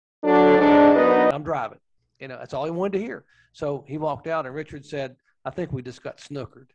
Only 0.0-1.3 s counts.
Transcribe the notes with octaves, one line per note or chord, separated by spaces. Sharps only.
F#3 D4 A4
G#2 D4
F#3 B3 D#4 A#4 B4 D#5